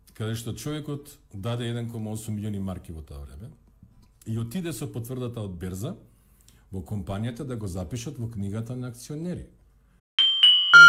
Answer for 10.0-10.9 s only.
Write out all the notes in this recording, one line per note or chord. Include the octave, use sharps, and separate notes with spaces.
G7
F#7
F6